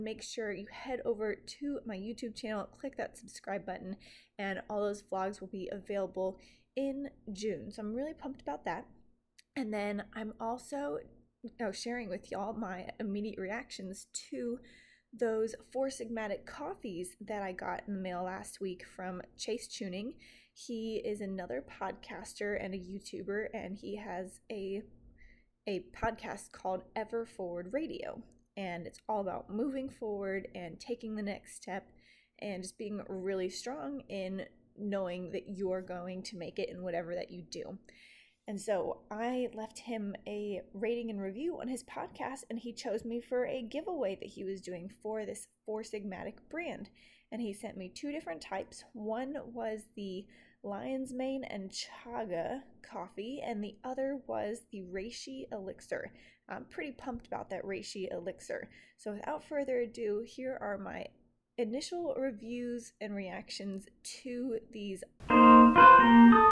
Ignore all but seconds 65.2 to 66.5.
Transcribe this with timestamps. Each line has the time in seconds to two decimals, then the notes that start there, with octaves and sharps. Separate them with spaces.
65.30 A#3 D#4 C5
65.76 F4 B4 C5
65.99 A#3 G4 G5 A#5
66.32 A4 D#6